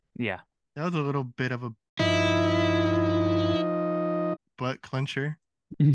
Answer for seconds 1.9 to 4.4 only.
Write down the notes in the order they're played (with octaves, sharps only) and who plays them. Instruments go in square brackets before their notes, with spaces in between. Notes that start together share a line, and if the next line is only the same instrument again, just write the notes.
[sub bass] G2 [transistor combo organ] F3 D#4 D#5 [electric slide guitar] E4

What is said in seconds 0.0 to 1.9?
yeah. That was a little bit of a